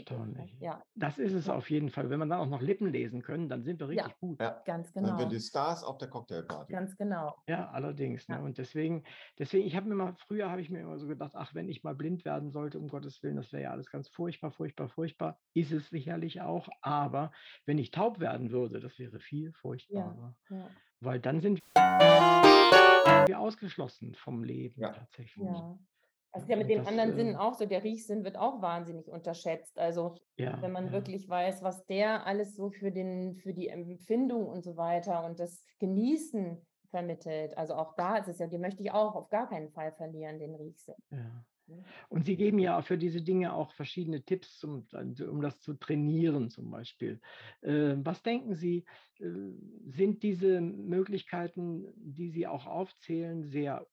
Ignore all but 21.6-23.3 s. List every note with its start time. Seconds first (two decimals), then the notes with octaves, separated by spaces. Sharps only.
21.76 F#2 F#5
22.00 E3 D5
22.20 F4
22.43 A#3 D#4 G4 D#5
22.72 F#4 G4 A4 C#5 D5
23.05 G2 D3 E4